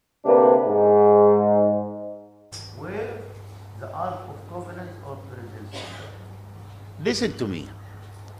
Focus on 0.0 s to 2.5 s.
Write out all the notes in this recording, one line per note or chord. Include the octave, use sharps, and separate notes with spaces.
D2 C3 A#3 D4 B4
G#2